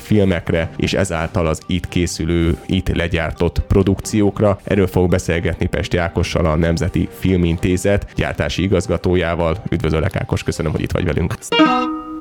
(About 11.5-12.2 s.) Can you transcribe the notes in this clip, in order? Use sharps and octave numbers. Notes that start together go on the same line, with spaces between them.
A#4
D#4
B3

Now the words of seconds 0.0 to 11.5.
filmekre, és ezáltal az itt készülő, itt legyártott produkciókra. Erről fog beszélgetni Pesti Ákossal, a Nemzeti Filmintézet gyártási igazgatójával. Üdvözöllek Ákos, köszönöm, hogy itt vagy velünk.